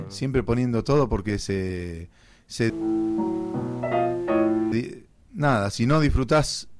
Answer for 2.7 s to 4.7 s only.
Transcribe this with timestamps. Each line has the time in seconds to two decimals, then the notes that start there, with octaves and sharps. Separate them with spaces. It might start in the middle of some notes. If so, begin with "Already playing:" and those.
Already playing: E3 A3
2.81 A2
3.18 F#3
3.54 B2
3.83 E5
3.91 F3 D#5 F5
4.27 A2 C#5 D#5